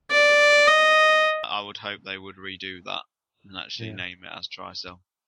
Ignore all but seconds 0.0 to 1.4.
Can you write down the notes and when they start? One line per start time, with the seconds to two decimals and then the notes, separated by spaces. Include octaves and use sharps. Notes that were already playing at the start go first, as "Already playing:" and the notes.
0.11 D5
0.67 D#5